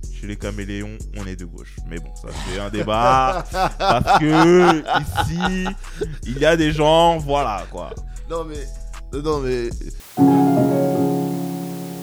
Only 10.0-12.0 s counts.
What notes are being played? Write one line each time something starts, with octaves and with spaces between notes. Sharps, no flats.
F#2 C#3 F3 F#5
G#5
F#5
F5
F#2 C#3 F3 D#5
C#5
C#3 F3 G#4